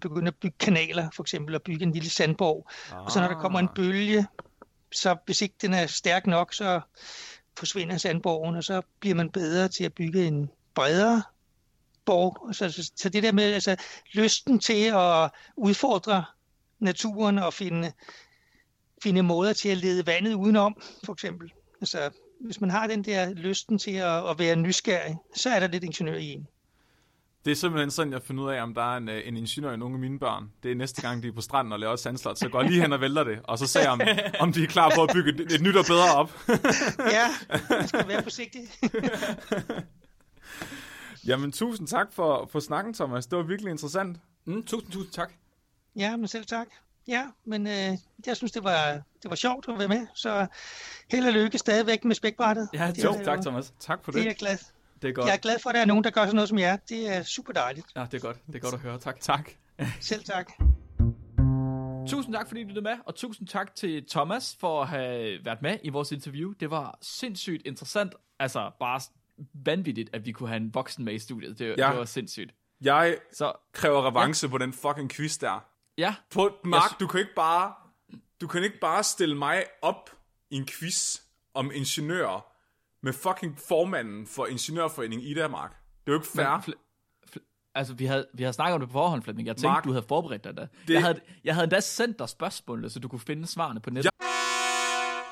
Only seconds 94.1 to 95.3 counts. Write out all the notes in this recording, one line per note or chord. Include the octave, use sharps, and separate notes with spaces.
B3 F4 F#4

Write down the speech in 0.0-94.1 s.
begynde at bygge kanaler, for eksempel, og bygge en lille sandborg. Ah. Og så når der kommer en ah. bølge, så hvis ikke den er stærk nok, så forsvinder sandborgen, og så bliver man bedre til at bygge en bredere borg. Så, så, så det der med altså, lysten til at udfordre naturen og finde, finde måder til at lede vandet udenom, for eksempel. Altså, hvis man har den der lysten til at, at være nysgerrig, så er der lidt ingeniør i en. Det er simpelthen sådan, jeg finder ud af, om der er en, øh, en ingeniør i nogle af mine børn. Det er næste gang, de er på stranden og laver sandslot, så går jeg lige hen og vælter det, og så ser jeg, om, om de er klar på at bygge et, et nyt og bedre op. ja, man skal være forsigtig. Jamen, tusind tak for, for snakken, Thomas. Det var virkelig interessant. Mm, tusind, tusind tak. Ja, men selv tak. Ja, men øh, jeg synes, det var, det var sjovt at være med, så held og lykke stadigvæk med spækbrættet. Ja, tusind tak, Thomas. Tak for det. Det er jeg glad det er godt. Jeg er glad for, at der er nogen, der gør sådan noget som jer. Det er super dejligt. Ja, det er godt. Det er godt at høre. Tak. Tak. Selv tak. Tusind tak, fordi du lyttede med, og tusind tak til Thomas for at have været med i vores interview. Det var sindssygt interessant. Altså, bare vanvittigt, at vi kunne have en voksen med i studiet. Det, ja. det var sindssygt. Jeg så, kræver revanche ja. på den fucking quiz der. Ja. På, Mark, yes. du kan ikke bare du kan ikke bare stille mig op i en quiz om ingeniører, med fucking formanden for Ingeniørforeningen i Danmark. Det er jo ikke fair. Men, Altså, vi havde, vi havde snakket om det på forhånd, Flemming. Jeg tænkte, Mark, du havde forberedt dig da. Det... Jeg, havde, jeg havde endda sendt dig spørgsmålene, så du kunne finde svarene på nettet.